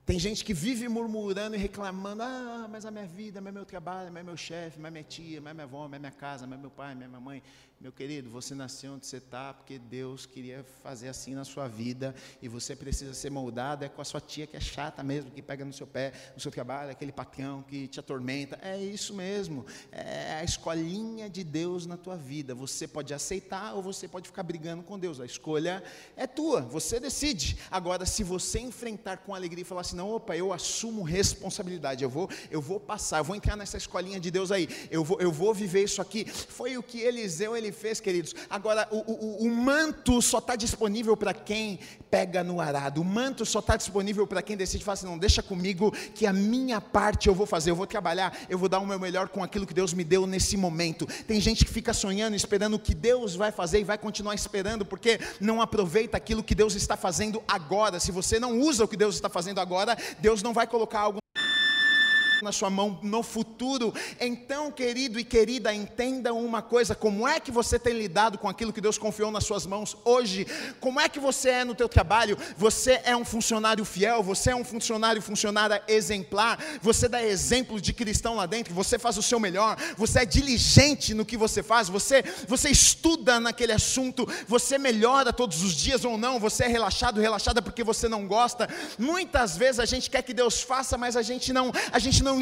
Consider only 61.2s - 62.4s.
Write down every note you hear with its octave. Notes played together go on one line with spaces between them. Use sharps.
A6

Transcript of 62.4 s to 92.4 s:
na sua mão no futuro. Então, querido e querida, entenda uma coisa: como é que você tem lidado com aquilo que Deus confiou nas suas mãos hoje? Como é que você é no teu trabalho? Você é um funcionário fiel, você é um funcionário funcionária exemplar, você dá exemplo de cristão lá dentro, você faz o seu melhor, você é diligente no que você faz, você você estuda naquele assunto, você melhora todos os dias ou não, você é relaxado, relaxada porque você não gosta. Muitas vezes a gente quer que Deus faça, mas a gente não, a gente não